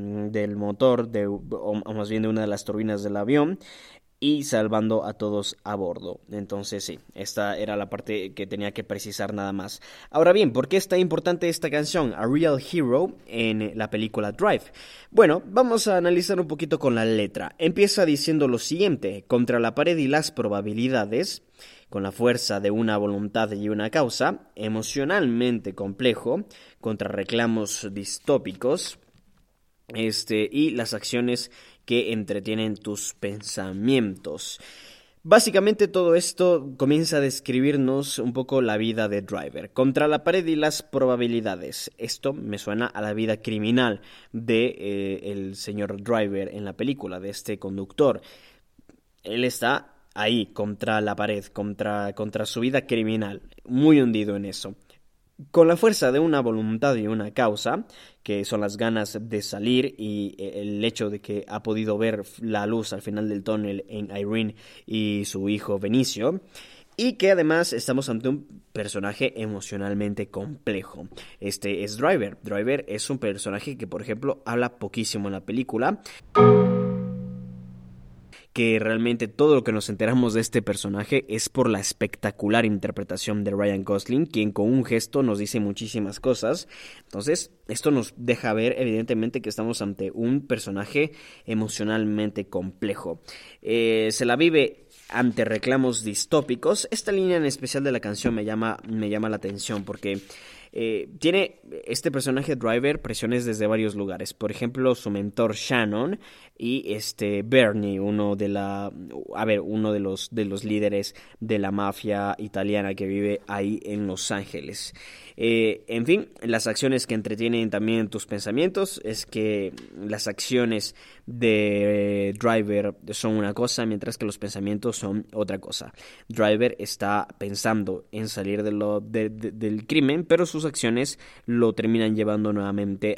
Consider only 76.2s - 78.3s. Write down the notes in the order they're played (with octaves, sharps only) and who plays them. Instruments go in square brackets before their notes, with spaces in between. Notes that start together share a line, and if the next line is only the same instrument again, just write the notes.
[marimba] B2 F#3 A#3 G#4 D#6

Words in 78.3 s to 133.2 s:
que realmente todo lo que nos enteramos de este personaje es por la espectacular interpretación de Ryan Gosling, quien con un gesto nos dice muchísimas cosas. Entonces, esto nos deja ver evidentemente que estamos ante un personaje emocionalmente complejo. Eh, se la vive ante reclamos distópicos. Esta línea en especial de la canción me llama, me llama la atención porque eh, tiene este personaje Driver presiones desde varios lugares. Por ejemplo, su mentor Shannon y este Bernie, uno de la a ver, uno de los de los líderes de la mafia italiana que vive ahí en Los Ángeles. Eh, en fin, las acciones que entretienen también tus pensamientos es que las acciones de Driver son una cosa, mientras que los pensamientos son otra cosa. Driver está pensando en salir de del crimen, pero sus acciones lo terminan llevando nuevamente